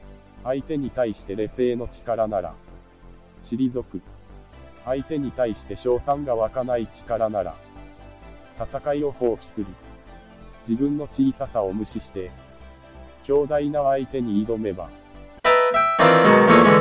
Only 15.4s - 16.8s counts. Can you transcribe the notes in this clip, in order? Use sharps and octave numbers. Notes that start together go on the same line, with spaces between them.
B4 D#5 E5 G5 A5 A#5
E5 G5
D#3 E3 C4 D4 E4 F4
B2 D#3 F#3 G#3
E2 A#2 F3 A3 C#5 D#5
D3 E3 G#3 C#4